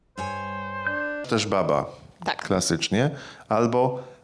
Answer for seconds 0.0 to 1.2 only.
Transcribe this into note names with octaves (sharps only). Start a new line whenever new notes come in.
G2 C5 C#5 G#5
D4 G6